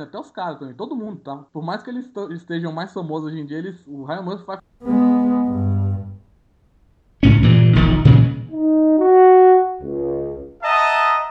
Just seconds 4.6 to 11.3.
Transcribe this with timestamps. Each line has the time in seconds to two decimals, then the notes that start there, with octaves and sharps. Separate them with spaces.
4.84 G#3 B3
5.46 G2
7.23 C#2 A2 C#4
7.42 G2 A#2 E3
7.75 E1 A#1 A2 D#3
8.05 A#2 C#3 E3 G#3
8.51 D#4
8.98 F#4
9.81 C#2
10.63 D#5 E5 F#5 A5 A#5 D#6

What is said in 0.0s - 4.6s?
Até os caras também, todo mundo, tá? Por mais que eles estejam mais famosos hoje em dia, eles, o Ryan Murphy vai